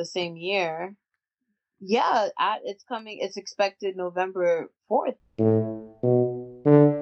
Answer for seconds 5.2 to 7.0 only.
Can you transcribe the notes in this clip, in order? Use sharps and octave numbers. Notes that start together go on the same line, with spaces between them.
A2
B2
D3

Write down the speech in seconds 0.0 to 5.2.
the same year. Yeah, it's coming. It's expected November fourth,